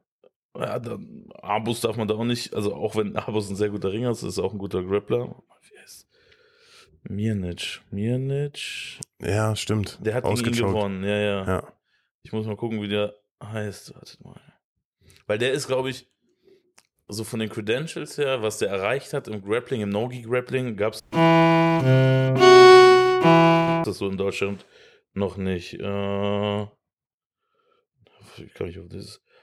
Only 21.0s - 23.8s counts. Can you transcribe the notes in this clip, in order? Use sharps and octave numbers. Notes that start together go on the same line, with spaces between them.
E3
C3
F#4
E3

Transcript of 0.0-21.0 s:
Ja, dann, Abus darf man da auch nicht, also auch wenn Abus ein sehr guter Ringer ist, ist er auch ein guter Grappler. Wie heißt Mirnic, Mirnic, Ja, stimmt. Der hat gegen ihn gewonnen, ja, ja, Ja. Ich muss mal gucken, wie der heißt. Wartet mal. Weil der ist, glaube ich, so von den Credentials her, was der erreicht hat im Grappling, im No-Gi-Grappling, gab es